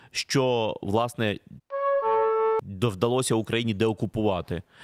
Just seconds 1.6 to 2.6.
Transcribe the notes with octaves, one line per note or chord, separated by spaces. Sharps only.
C#5
A4